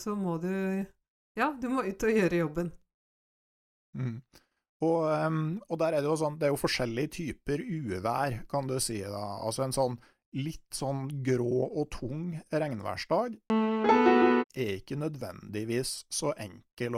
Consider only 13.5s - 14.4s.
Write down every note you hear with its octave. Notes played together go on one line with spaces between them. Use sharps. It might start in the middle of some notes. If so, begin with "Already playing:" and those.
Already playing: A3
G#4
B3 A4
F#4
F#4